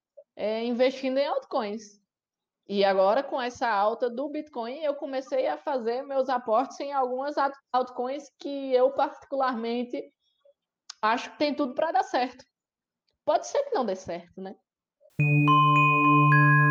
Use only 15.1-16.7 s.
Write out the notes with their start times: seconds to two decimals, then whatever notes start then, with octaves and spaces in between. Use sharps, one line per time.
15.19 D3 D#7
15.48 C6
15.76 D#7
16.04 C6
16.32 G#6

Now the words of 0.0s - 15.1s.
é, investindo em altcoins. E agora, com essa alta do Bitcoin, eu comecei a fazer meus aportes em algumas altcoins que eu, particularmente, acho que tem tudo para dar certo. Pode ser que não dê certo, né?